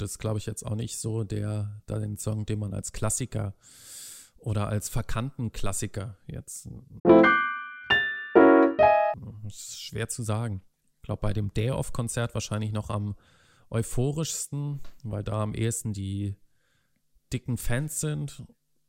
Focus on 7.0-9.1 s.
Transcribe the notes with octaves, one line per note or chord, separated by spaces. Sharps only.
F3 A3 C4 E4
D6 F#6 G6 C7
A6 F7
C#4 E4 F#4 A#4
D#5 E5 G#5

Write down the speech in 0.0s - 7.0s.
Das glaube ich jetzt auch nicht so der, da den Song, den man als Klassiker oder als verkannten Klassiker jetzt,